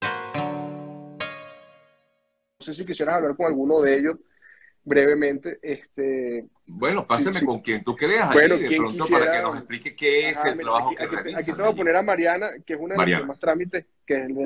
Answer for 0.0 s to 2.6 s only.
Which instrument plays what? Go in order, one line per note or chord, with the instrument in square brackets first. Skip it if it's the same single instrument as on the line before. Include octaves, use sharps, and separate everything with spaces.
[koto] A#3 F#4 B4 C5
D3 F#3
C#5 D#5 F5